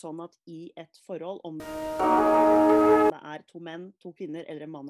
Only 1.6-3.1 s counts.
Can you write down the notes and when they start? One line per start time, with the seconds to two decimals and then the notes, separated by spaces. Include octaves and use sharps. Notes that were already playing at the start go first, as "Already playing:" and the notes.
Already playing: D#4 A#4
1.99 F#3 A#3 D#4 A#4
2.17 G#4
2.34 G#4
2.51 A#4
2.69 G#4
2.86 G#4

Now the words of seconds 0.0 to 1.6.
sånn at i et forhold, om